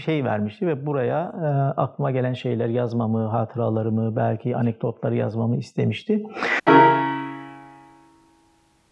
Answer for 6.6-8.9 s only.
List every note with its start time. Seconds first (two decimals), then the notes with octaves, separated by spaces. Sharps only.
6.67 C#3 E4 A#4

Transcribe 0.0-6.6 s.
bir şey vermişti ve buraya e, aklıma gelen şeyler yazmamı, hatıralarımı, belki anekdotları yazmamı istemişti.